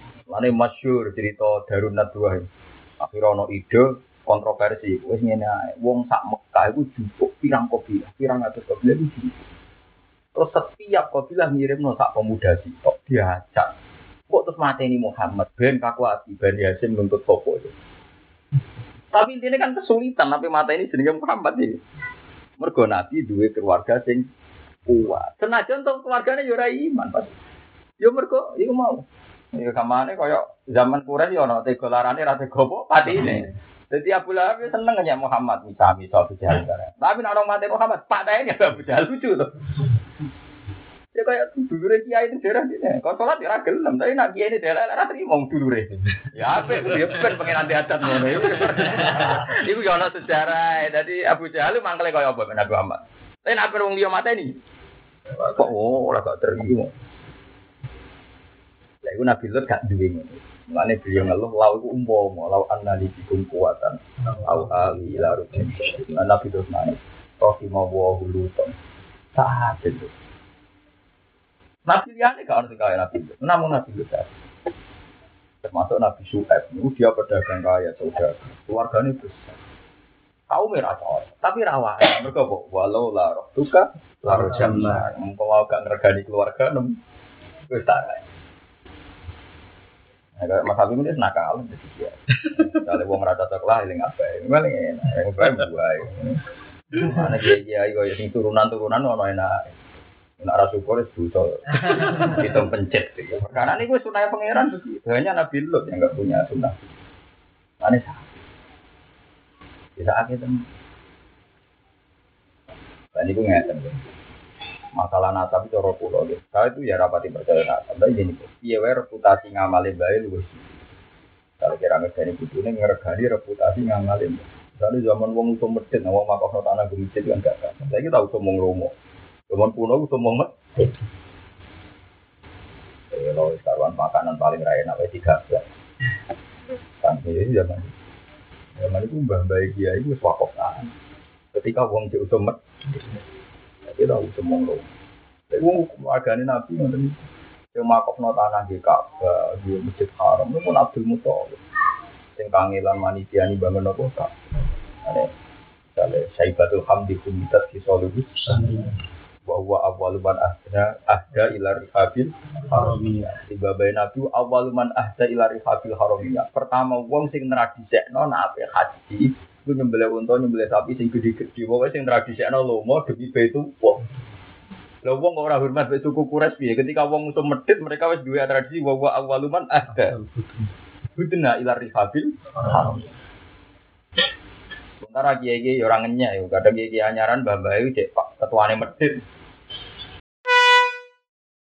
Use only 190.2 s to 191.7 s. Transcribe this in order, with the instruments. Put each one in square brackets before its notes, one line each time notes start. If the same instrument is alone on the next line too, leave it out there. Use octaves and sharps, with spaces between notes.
[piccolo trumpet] B4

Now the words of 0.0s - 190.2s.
Mana masyur cerita Darun Nadwa ini. Akhirnya ono ide kontroversi. Wes ngene. Wong sak Mekah iku jupuk pirang kopiah, pirang atus kopiah itu jupuk. Terus setiap ngirim no sak pemuda sih, kok diajak. Kok terus mateni Muhammad ben kakuati Bani Hasyim nuntut sopo itu. Tapi intinya kan kesulitan, tapi mata ini jenenge Muhammad ini. Mergo Nabi duwe keluarga sing kuat. Senajan untuk keluarganya yo iman pas. Yo mergo iku mau. Ya kamane kaya zaman Quraisy yo ana tega larane ra tega apa patine. Jadi Abu Lahab ya seneng nanya Muhammad misal misal Jahal. Tapi orang mati Muhammad, Pak Daen ya Abu Jahal lucu tuh. Ya kayak dulure kiai itu daerah ini. Kalau sholat ya gelem, tapi nak kiai ini daerah ora trimo dulure. Ya apa itu ya ben pengen nanti adat ngono. Iku ya ana sejarah. Jadi Abu Jahal mangkele kaya apa Nabi Muhammad. Tapi nak wong liya mateni. Kok oh ora gak terima. Ya itu Nabi Lut gak duwe ngono. Mulane beliau ngeluh lau iku umpama lau annali bikum kuatan au ali rukin. Nah, Nabi terus nangis. Rahimah wa hulutan. Saat itu. Nabi liane gak ngerti kaya Nabi Lut. Namun Nabi ya. Termasuk Nabi Su'eb. Itu dia pedagang kaya saudara. Keluarganya besar. Kau merah tapi rawan. Mereka kok walau lah roh suka, jannah. Mengkau mau gak ngergani keluarga, nem. Wis tak Ya, kayak Mas Habib ini nakal jadi dia. Kalau wong rada cocok lah eling apa? Paling enak. Yang bae buai. Mana kiai kiai kok sing turunan-turunan ono enak. Nak ra syukur itu dosa. Hitung pencet gitu. Karena ini gue sunah pangeran begitu. Hanya Nabi Lut yang enggak punya sunah. Mana sah? Bisa teman. Dan itu ngeten. Masalah nasab itu cara pulau gitu. Saya itu ya rapati percaya nasab. Tapi gini, iya wae reputasi ngamale bae luwes. Kalau kira ngergani butuh ini ngergani reputasi ngamale. Misalnya zaman wong usum masjid, nah wong makok tanah gue kan gak kan. Saya kita usum wong romo. Zaman kuno usum wong masjid. Kalau karuan makanan paling raya nak tiga belas. Ini zaman zaman itu mbah baik dia itu wakaf Ketika wong cek usum masjid, kita usum wong romo. Tapi wong wargane nabi iki. Yang makofno tanah di Ka'bah, di Masjid Haram, itu pun Abdul Muthalib. Sing kangelan manitiani bangun apa kak? Ane, misalnya Saibatul Hamdi Kumitas Kisolubus, bahwa awaluman ahda ahda ila rihabil haramiyah. Di babai Nabi awaluman ahda ila rihabil haramiyah. Pertama wong sing tradisekno nak ape haji itu nyembelih unta nyembelih sapi sing gede-gede. Pokoke sing tradisekno lomo demi baitu wong. Lha wong kok ora hormat mek suku Quraisy piye? Ketika wong musuh medhit mereka wis duwe tradisi wa wa awaluman ahda. Budena ila rihabil haram. Sementara kiai kiai orang ngenyak ya, kadang kiai kiai anyaran itu cek pak ketuane medit.